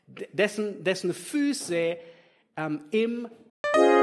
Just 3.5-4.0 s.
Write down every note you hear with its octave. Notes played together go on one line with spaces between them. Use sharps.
D5
C#4 F4 G#4 C5 D#5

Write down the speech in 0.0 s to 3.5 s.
dessen, dessen Füße ähm, im